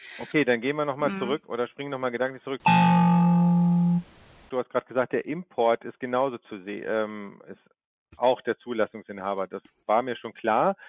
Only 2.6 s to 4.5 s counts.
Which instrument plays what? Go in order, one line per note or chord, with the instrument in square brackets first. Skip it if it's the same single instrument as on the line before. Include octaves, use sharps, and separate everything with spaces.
[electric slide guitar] F3 G#5 A5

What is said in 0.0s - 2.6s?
Okay, dann gehen wir nochmal mhm. zurück oder springen nochmal gedanklich zurück.